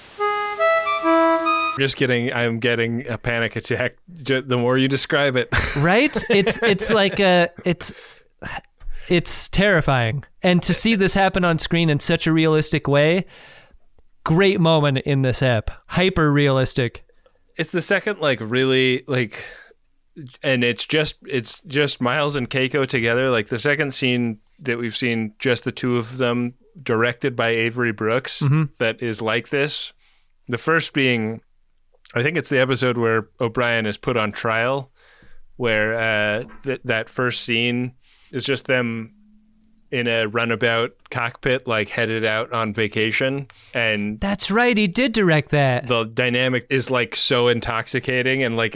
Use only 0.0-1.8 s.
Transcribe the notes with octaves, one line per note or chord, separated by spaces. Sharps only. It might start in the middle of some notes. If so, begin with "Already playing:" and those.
G#4
E5
D6
E4
D#6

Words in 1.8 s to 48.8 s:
just getting I'm getting a panic attack the more you describe it. right? It's it's like a it's it's terrifying. And to see this happen on screen in such a realistic way great moment in this app. Hyper realistic it's the second like really like and it's just it's just Miles and Keiko together. Like the second scene that we've seen just the two of them directed by Avery Brooks that is like this. The first being I think it's the episode where O'Brien is put on trial where uh th- that first scene is just them in a runabout cockpit like headed out on vacation. And that's right he did direct that. the dynamic is like so intoxicating and like